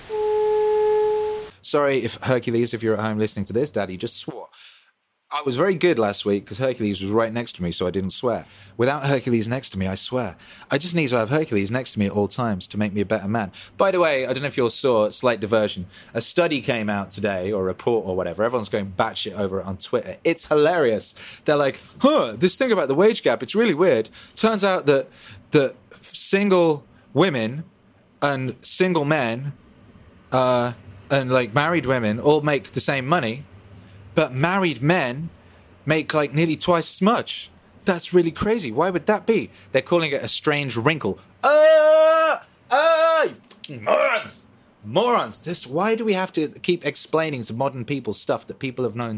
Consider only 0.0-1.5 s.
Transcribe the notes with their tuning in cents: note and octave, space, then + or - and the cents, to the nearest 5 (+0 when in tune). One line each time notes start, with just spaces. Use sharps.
G#4 +45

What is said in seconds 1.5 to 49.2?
Sorry if Hercules, if you're at home listening to this, Daddy just swore. I was very good last week because Hercules was right next to me, so I didn't swear. Without Hercules next to me, I swear. I just need to have Hercules next to me at all times to make me a better man. By the way, I don't know if you all saw, slight diversion. A study came out today, or a report or whatever. Everyone's going batshit over it on Twitter. It's hilarious. They're like, huh, this thing about the wage gap, it's really weird. Turns out that, that single women and single men uh, and like married women all make the same money, but married men make like nearly twice as much. That's really crazy. Why would that be? They're calling it a strange wrinkle. Ah, ah, morons, morons. This. Why do we have to keep explaining to modern people stuff that people have known